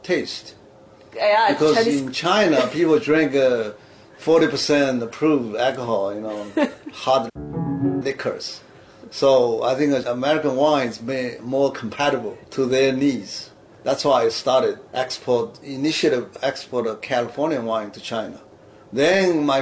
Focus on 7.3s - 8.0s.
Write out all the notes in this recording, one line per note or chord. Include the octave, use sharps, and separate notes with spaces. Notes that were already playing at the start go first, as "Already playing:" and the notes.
D2
C3 E3
F#2
C#3 F#3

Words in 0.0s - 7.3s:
taste. yeah, Because Chinese, in China, people drink uh, 40% approved alcohol, you know, hard